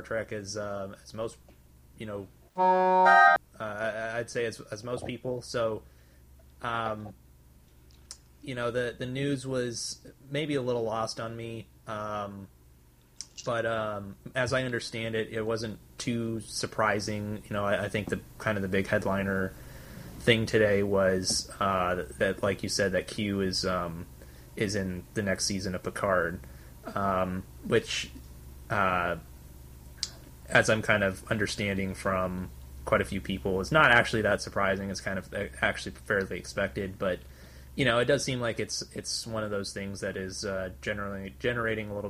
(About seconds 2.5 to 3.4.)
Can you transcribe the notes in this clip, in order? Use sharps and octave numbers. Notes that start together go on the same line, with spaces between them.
F#3
D#5 F5 G5